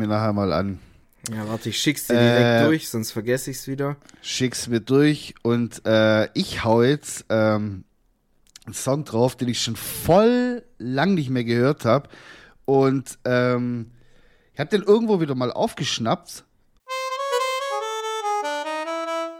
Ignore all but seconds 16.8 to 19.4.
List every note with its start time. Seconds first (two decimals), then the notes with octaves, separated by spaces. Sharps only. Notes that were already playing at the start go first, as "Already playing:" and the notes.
16.89 C5
17.10 C5
17.18 C#5
17.32 B4
17.39 C5
17.60 C#5
17.71 G#4
17.81 A4
18.02 A4
18.22 G#4
18.43 D4
18.64 D#4
18.86 E4
19.06 E4